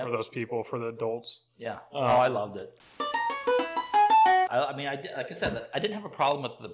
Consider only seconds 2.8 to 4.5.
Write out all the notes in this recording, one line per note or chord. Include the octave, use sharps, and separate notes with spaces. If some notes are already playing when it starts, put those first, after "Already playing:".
D5
A#5
C#5
B4
E4
B5
G#4
A5
F#4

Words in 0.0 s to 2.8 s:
for those people, for the adults. Yeah. Um, oh, I loved it.